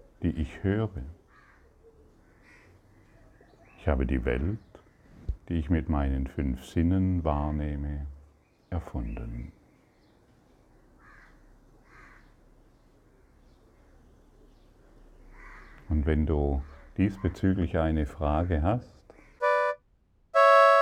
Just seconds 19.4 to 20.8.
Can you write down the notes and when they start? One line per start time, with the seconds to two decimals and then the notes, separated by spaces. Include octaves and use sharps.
19.42 B4 D5
20.35 C#5 E5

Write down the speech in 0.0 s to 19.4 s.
die ich höre. Ich habe die Welt, die ich mit meinen fünf Sinnen wahrnehme, erfunden. Und wenn du diesbezüglich eine Frage hast,